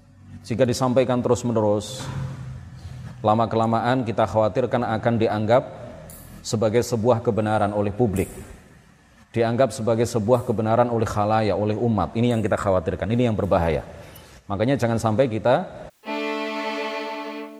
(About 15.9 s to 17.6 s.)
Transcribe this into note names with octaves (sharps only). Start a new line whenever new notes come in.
A3 D4 A4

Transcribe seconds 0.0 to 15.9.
jika disampaikan terus-menerus, lama-kelamaan kita khawatirkan akan dianggap sebagai sebuah kebenaran oleh publik. Dianggap sebagai sebuah kebenaran oleh khalaya, oleh umat. Ini yang kita khawatirkan, ini yang berbahaya. Makanya jangan sampai kita